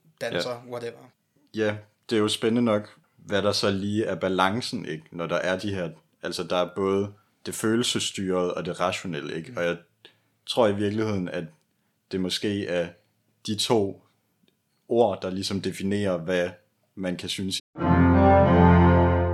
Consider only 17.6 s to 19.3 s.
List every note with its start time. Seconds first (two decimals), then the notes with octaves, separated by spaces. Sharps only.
17.78 F2 C3 F3
18.11 G3
18.42 F2 C3 F3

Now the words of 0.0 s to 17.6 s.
danser, ja. whatever. Ja, det er jo spændende nok, hvad der så lige er balancen, ikke? når der er de her, altså der er både det følelsesstyrede og det rationelle, ikke? Mm. og jeg tror i virkeligheden, at det måske er de to ord, der ligesom definerer, hvad man kan synes